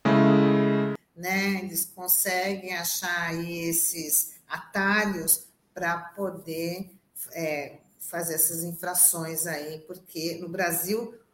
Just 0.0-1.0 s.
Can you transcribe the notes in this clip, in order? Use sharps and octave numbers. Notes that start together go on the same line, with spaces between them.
C#3 G#3 A3 E4